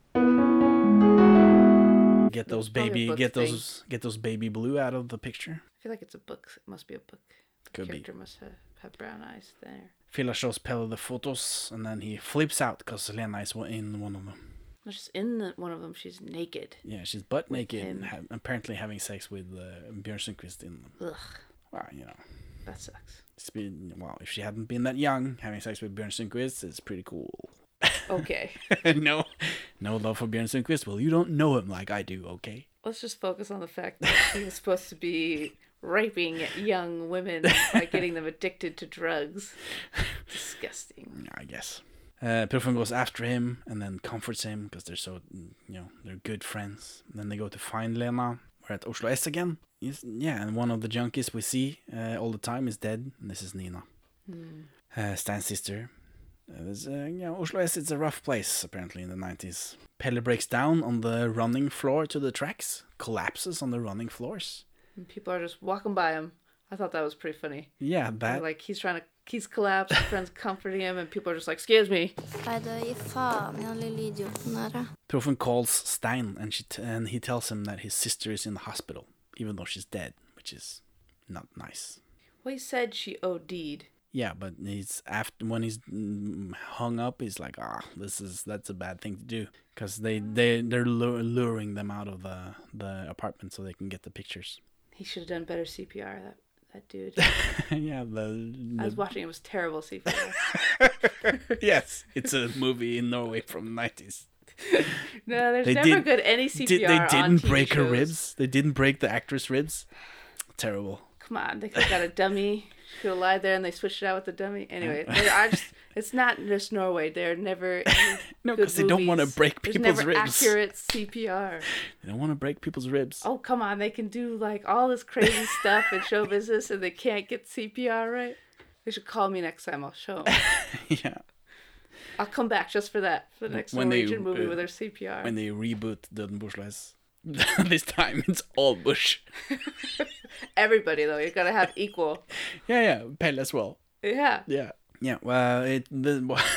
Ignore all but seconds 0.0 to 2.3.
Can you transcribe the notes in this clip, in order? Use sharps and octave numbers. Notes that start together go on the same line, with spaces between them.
B3 E4
C#4
E4
C#4
G#3
G#4
G#3 F#4
E4
B3
B3